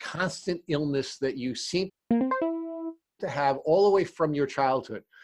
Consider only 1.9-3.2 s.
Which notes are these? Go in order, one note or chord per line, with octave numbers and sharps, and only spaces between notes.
A#3
C4
C5
E4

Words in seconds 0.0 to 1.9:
constant illness that you seem